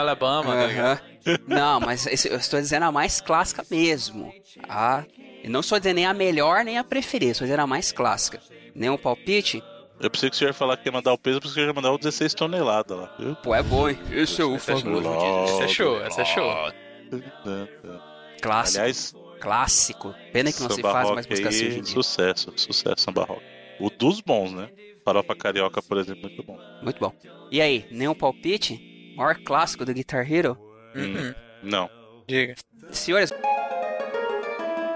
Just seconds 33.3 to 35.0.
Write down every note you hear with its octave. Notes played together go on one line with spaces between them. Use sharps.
C#5
G#5
F5
C5
D#5
C#5
A#4
G#4
D5
E4
E4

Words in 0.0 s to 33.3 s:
Alabama, tá ligado? Aham. Não, mas esse- eu estou dizendo a mais clássica mesmo. A, eu não estou dizendo nem a melhor nem a preferida, estou dizendo a mais clássica. Nenhum palpite? Eu pensei que o senhor ia falar que ia mandar o peso, porque ia mandar o 16 toneladas lá. viu? Pô, é bom, hein? Esse é o é famoso show. Esse é show, esse é show. clássico. Aliás, Clássico. Pena que não se faz mais música assim hoje aí, em dia. sucesso, sucesso samba rock. O dos bons, né? Farofa Carioca, por exemplo, muito bom. Muito bom. E aí, nenhum palpite? Maior clássico do Guitar Hero? Uhum. Não. Diga. Senhores,